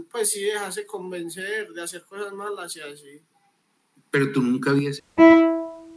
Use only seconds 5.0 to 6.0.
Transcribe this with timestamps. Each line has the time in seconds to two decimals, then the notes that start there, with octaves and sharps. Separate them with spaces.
5.18 E4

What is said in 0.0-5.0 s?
pues sí, dejarse convencer de hacer cosas malas y así. Pero tú nunca habías